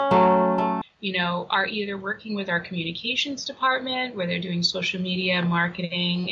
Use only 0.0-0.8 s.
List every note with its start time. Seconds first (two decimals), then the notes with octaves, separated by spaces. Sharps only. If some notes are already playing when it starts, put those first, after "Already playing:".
Already playing: C#4
0.11 F#3 A3
0.58 A3